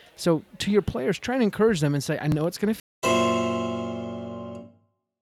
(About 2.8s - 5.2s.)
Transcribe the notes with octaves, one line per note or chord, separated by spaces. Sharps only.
F#2 A#2 C5 E5 B5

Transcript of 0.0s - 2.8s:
So to your players, try and encourage them and say, I know it's going to